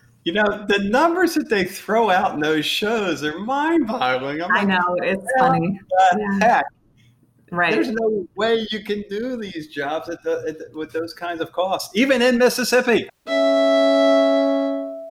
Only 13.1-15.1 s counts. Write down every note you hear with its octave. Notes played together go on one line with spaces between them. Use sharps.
C#4 E5